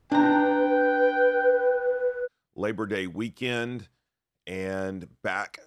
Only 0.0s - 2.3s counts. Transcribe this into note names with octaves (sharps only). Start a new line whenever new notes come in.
D4 B4 G5 A#5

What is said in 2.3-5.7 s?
Labor Day weekend and back